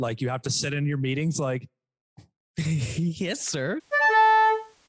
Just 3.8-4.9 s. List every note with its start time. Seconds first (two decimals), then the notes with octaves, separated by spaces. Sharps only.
3.92 D5
4.01 A5
4.09 A4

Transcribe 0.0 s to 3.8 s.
Like you have to sit in your meetings. Like yes, sir.